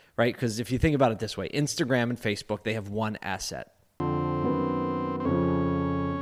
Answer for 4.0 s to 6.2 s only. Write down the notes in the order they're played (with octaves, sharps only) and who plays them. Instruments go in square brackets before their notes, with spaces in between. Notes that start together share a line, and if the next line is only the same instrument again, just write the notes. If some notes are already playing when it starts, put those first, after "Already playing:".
Already playing: [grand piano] F2 D3 F3 [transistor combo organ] C4
[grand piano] F#2 D#3 F#3 B3
[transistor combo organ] C4
[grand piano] F2 C#3 F3 [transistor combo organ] C#4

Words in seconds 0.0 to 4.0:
right? Because if you think about it this way, Instagram and Facebook, they have one asset